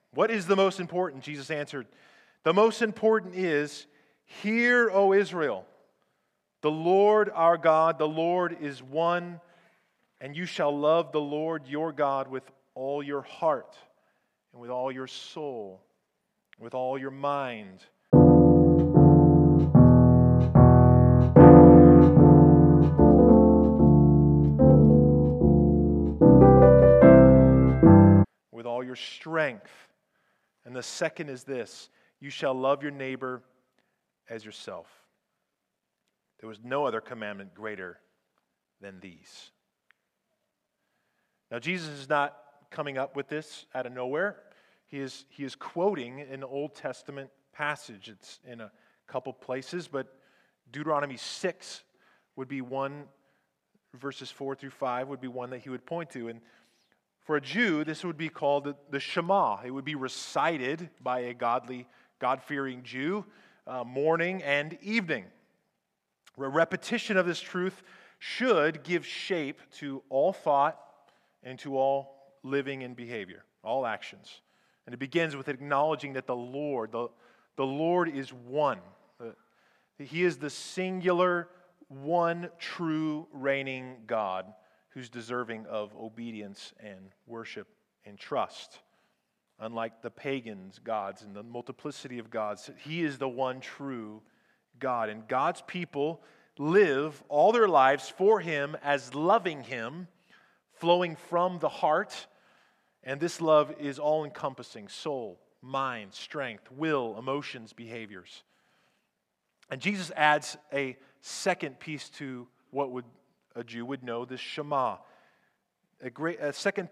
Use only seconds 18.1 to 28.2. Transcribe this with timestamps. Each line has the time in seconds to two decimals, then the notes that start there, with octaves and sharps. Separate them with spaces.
18.13 E2 D3 F3 B3 D4
18.94 E2 D3 F3
19.75 E2 B2
20.55 E2 B2
21.36 E2 D3 F3 B3 D4
22.17 E2 D3 F3
22.97 D2 D3 F3 D4
23.08 C4
23.18 B3
23.28 A3 C4
23.78 D2 D3 F3 A3
24.59 D2 D3 F3 C4
24.70 B3
24.79 A3
24.90 B3
25.41 D2 D3 F3
26.21 C2 C3 E3 B3 D4
26.41 G4 B4
26.57 C5
26.62 B4 D5
26.82 B4 D5
27.01 C2 C3 E3 C5 E5
27.83 G2 E3